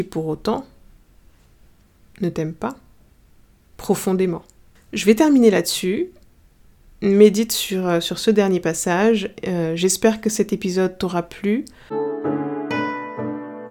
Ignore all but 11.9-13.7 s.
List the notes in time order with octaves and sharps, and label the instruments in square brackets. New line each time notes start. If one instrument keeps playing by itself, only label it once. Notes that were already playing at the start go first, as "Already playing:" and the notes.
Already playing: [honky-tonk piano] D3 A3 C#4 E4 G#4 [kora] A4
[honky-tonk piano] D3 A3 C#4 E4 G#4
[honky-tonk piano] B2 A3 D4 [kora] B4
[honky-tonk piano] B2 A3 D4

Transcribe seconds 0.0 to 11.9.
pour autant ne t'aime pas profondément. Je vais terminer là-dessus. Médite sur, euh, sur ce dernier passage. Euh, j'espère que cet épisode t'aura plu.